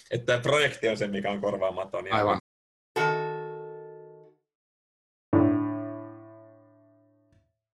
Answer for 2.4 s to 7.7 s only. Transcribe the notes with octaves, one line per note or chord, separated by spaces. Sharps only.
D#3 F#4 A4
A2 D3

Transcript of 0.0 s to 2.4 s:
että tämä projekti on se, mikä on korvaamaton, ja Aivan.